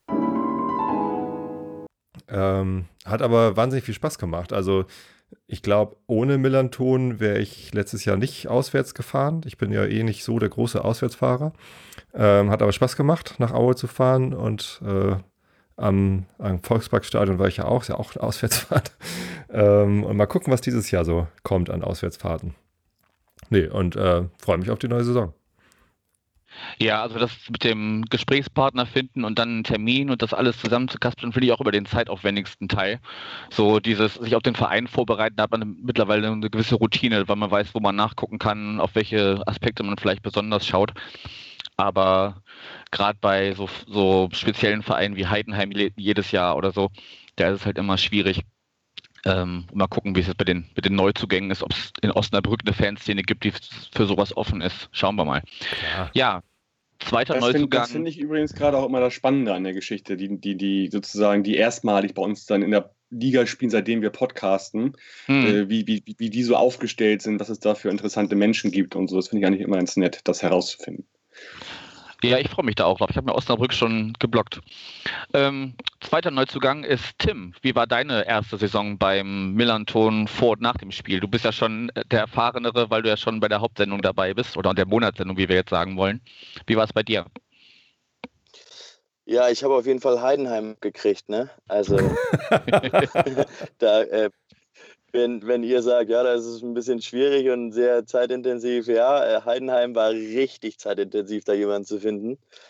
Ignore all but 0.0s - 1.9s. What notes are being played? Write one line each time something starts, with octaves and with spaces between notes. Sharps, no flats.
D#3 G3 A#3 C#4 E4 B5
B5
C6
B5
C6
B5
A5
D#3 G#3 B3 E4 G#5
F#5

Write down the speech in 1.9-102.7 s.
Ähm, hat aber wahnsinnig viel Spaß gemacht. Also ich glaube, ohne Millanton wäre ich letztes Jahr nicht auswärts gefahren. Ich bin ja eh nicht so der große Auswärtsfahrer. Ähm, hat aber Spaß gemacht, nach Aue zu fahren und äh, am, am Volksparkstadion war ich ja auch, ist ja auch eine Auswärtsfahrt. ähm, und mal gucken, was dieses Jahr so kommt an Auswärtsfahrten. Nee, und äh, freue mich auf die neue Saison. Ja, also das mit dem Gesprächspartner finden und dann einen Termin und das alles zusammenzukaspeln, finde ich auch über den zeitaufwendigsten Teil. So dieses sich auf den Verein vorbereiten, da hat man mittlerweile eine gewisse Routine, weil man weiß, wo man nachgucken kann, auf welche Aspekte man vielleicht besonders schaut. Aber gerade bei so, so speziellen Vereinen wie Heidenheim jedes Jahr oder so, da ist es halt immer schwierig. Ähm, mal gucken, wie es jetzt bei den, mit den Neuzugängen ist, ob es in Osnabrück eine Fanszene gibt, die für sowas offen ist. Schauen wir mal. Ja, Ja, zweiter Das finde Neuzugang. find ich übrigens gerade auch immer das Spannende an der Geschichte, die, die, die sozusagen, die erstmalig bei uns dann in der Liga spielen, seitdem wir podcasten, hm. äh, wie, wie, wie die so aufgestellt sind, was es da für interessante Menschen gibt und so. Das finde ich eigentlich immer ganz nett, das herauszufinden. Ja, ich freue mich da auch drauf. Ich habe mir Osnabrück schon geblockt. Ähm, zweiter Neuzugang ist Tim. Wie war deine erste Saison beim Millanton vor und nach dem Spiel? Du bist ja schon der Erfahrenere, weil du ja schon bei der Hauptsendung dabei bist oder der Monatssendung, wie wir jetzt sagen wollen. Wie war es bei dir? Ja, ich habe auf jeden Fall Heidenheim gekriegt, ne? Also, da, äh, wenn, wenn ihr sagt, ja, das ist ein bisschen schwierig und sehr zeitintensiv, ja, äh, Heidenheim war richtig zeitintensiv, da jemanden zu finden.